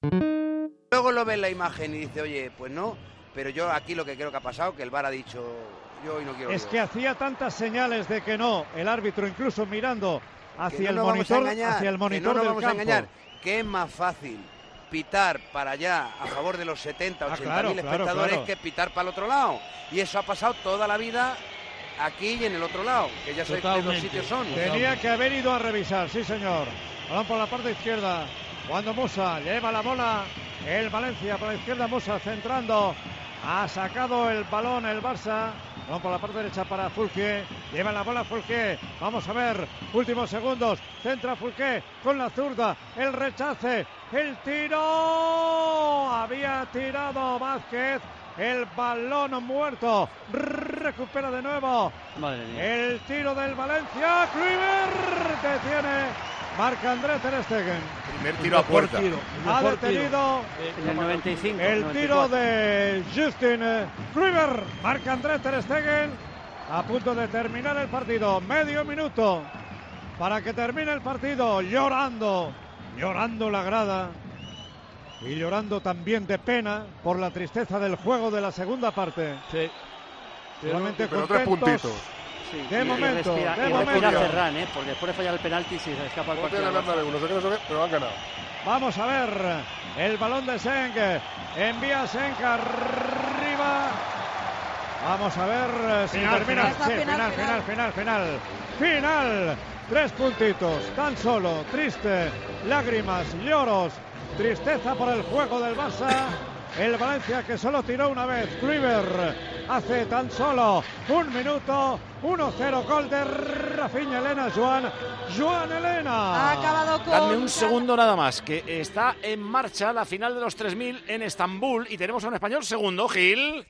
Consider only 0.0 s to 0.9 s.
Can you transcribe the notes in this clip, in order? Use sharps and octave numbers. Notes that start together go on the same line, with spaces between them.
D3
F#3
D#4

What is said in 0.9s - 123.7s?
luego lo ve en la imagen y dice, oye, pues no, pero yo aquí lo que creo que ha pasado, que el VAR ha dicho, yo hoy no quiero Es líos". que hacía tantas señales de que no, el árbitro incluso mirando Que hacia no el a monitor, engañar, hacia el que monitor no nos del vamos a campo. engañar, que es más fácil pitar para allá a favor de los 70, Ah, 80 claro, mil espectadores claro. que pitar para el otro lado. Y eso ha pasado toda la vida aquí y en el otro lado, que ya sabéis qué dos Totalmente. sitios son. Tenía que haber ido a revisar, sí señor. Balón por la parte izquierda. Cuando Musa lleva la bola, el Valencia por la izquierda, Musa centrando. Ha sacado el balón el Barça. Balón por la parte derecha para Fulque. Lleva la bola Fulque. Vamos a ver. Últimos segundos. Centra Fulque con la zurda. El rechace. El tiro. Había tirado Vázquez. El balón muerto. Recupera de nuevo. Madre mía. El tiro del Valencia. Kluivert detiene. Marca André Ter Stegen. Primer tiro a puerta. Ha detenido En el 95. el 94. tiro de Justin eh, Kluivert. Marca André Ter Stegen. A punto de terminar el partido. Medio minuto para que termine el partido. Llorando. Llorando la grada. Y llorando también de pena por la tristeza del juego de la segunda parte. Sí. Solamente pero tres contentos. puntitos. Sí, De y- y momento, respira- de y momento. Ferran, ¿eh? Porque después de fallar el penalti, si se escapa el No partido. tiene nada de uno, sé que no sé qué, pero han ganado. Vamos a ver el balón de Senk. Envía Senk arriba. Vamos a ver eh, si Final, termina. final. Sí, Final, final, final, final. final, final. Final. Tres puntitos. Tan solo. Triste. Lágrimas, lloros. Tristeza por el juego del Barça. El Valencia que solo tiró una vez. Kluivert hace tan solo un minuto. 1-0 gol de Rafinha Elena Joan. Joan Elena. Ha acabado con. Dadme un segundo nada más, que está en marcha la final de los 3.000 en Estambul y tenemos a un español segundo, Gil.